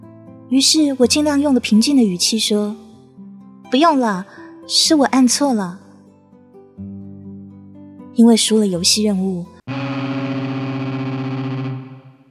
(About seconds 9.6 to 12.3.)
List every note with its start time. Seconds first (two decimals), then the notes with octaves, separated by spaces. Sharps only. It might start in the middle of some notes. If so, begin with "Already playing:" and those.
9.68 C3 C#4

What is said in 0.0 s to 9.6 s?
于是我尽量用了平静的语气说：“不用了，是我按错了。因为输了游戏任务，